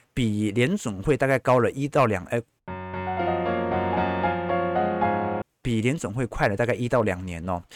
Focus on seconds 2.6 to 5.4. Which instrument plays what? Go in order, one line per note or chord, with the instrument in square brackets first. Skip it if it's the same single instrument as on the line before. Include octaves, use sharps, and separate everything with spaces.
[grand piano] F#2
F#2
[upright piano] F#5
[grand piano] F3 [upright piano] F5
[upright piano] D#5 F#5
[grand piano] A#3 [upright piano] C#5 F5
[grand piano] F#2 [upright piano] D#5 F#5
[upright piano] G#5
[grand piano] F#2 [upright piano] D#5 F#5
[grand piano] F3 [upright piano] F5 G#5
[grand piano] F3 [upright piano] C#5 F5
[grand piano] G#3 [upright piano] D#5 F#5
[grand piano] G#2 [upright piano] F5 G#5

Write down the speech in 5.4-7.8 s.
比联总会快了大概一到两年哦。